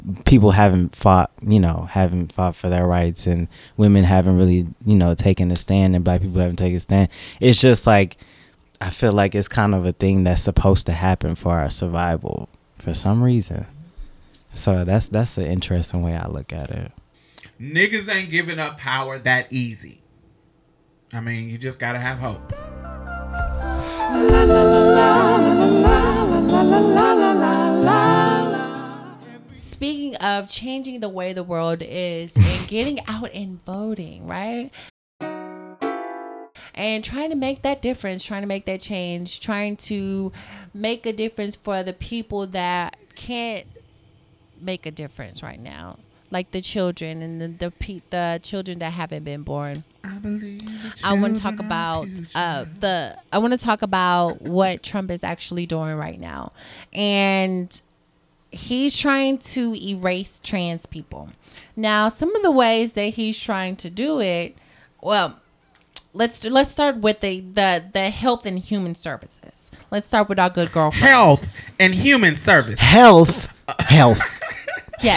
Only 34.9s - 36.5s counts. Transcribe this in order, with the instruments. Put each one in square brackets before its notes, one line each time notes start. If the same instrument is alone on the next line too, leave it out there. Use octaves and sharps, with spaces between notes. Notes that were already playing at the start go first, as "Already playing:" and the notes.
[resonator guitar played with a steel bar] F#3 D#4 F#5
C#4 E4 F4 G4 A4 B4